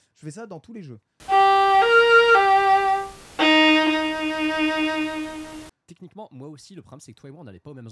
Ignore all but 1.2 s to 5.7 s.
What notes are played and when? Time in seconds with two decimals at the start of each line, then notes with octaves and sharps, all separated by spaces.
1.30 G4
1.82 A#4
2.35 G4
3.39 D#4
3.91 D#4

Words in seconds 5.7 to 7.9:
Techniquement, moi aussi, le problème c'est que toi et moi on n'allait pas aux mêmes